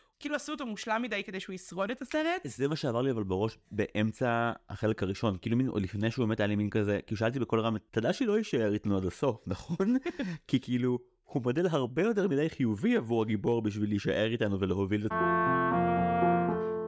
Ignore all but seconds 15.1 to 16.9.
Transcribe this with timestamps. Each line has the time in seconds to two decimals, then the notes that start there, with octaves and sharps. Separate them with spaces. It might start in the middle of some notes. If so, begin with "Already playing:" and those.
Already playing: F2 A3
15.20 F3
15.46 C3
15.71 F2 A#3
15.97 F2
16.22 F3
16.48 A3